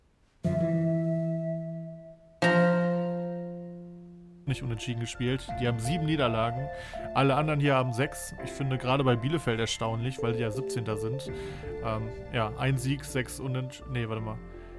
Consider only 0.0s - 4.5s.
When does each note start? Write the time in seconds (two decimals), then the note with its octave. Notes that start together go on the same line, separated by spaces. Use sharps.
0.44 F#2 D3 F3 E5
0.60 E3
2.42 F3 A#5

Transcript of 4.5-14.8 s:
nicht unentschieden gespielt. Die haben sieben Niederlagen. Alle anderen hier haben sechs. Ich finde gerade bei Bielefeld erstaunlich, weil die ja 17. sind. Ähm, ja, ein Sieg, sechs Unentschieden. Nee, warte mal.